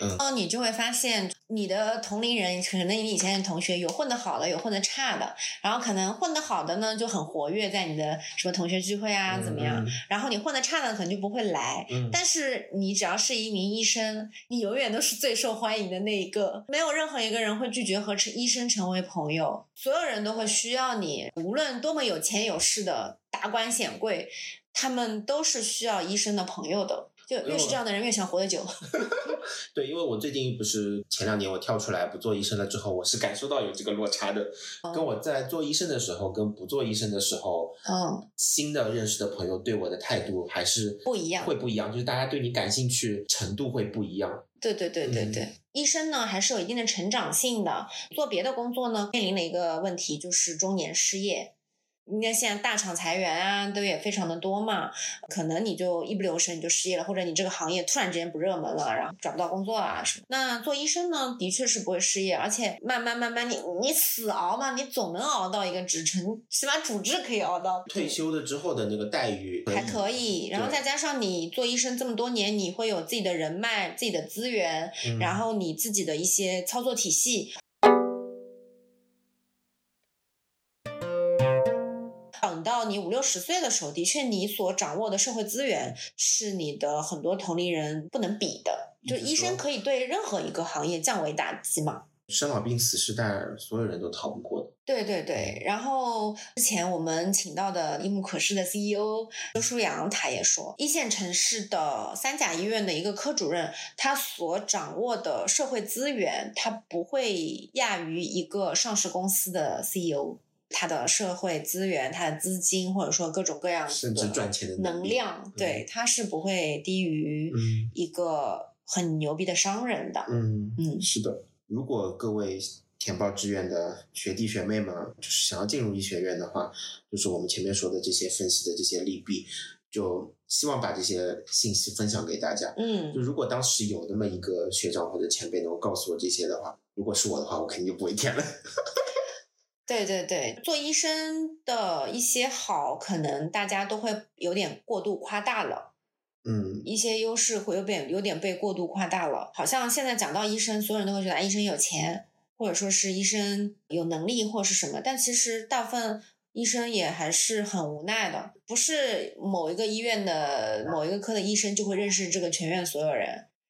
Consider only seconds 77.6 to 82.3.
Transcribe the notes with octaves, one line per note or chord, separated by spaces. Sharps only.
G3 B3 G#4
D4
F3
C3
A#3